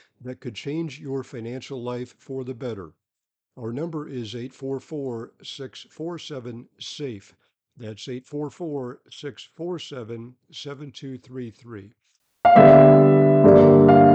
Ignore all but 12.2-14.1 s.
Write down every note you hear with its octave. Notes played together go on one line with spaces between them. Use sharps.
F5
D3 G3 B3 E5
G2 D3 G3 A#3
F5